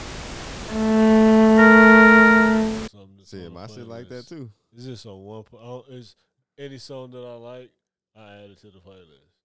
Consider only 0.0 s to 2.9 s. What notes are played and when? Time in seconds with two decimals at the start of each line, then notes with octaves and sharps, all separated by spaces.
0.74 A3
1.59 A#4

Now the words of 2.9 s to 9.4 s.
Something. that's Shit, on the my shit like that too. It's just on one. pl- oh, It's any song that I like, I add it to the playlist.